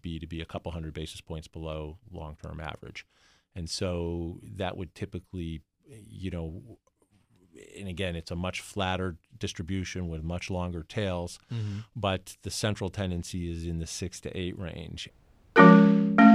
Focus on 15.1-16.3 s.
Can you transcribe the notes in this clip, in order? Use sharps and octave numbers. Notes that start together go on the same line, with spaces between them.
F3 G#3 C#4 F#4 A#4
A3 C#4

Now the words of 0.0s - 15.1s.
be to be a couple hundred basis points below long-term average, and so that would typically, you know, and again, it's a much flatter distribution with much longer tails, mm-hmm. but the central tendency is in the six to eight range.